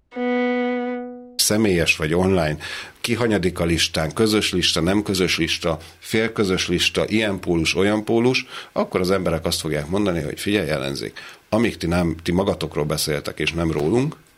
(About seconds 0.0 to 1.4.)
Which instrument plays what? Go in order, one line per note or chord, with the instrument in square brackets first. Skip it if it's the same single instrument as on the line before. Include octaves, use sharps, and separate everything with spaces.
[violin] B3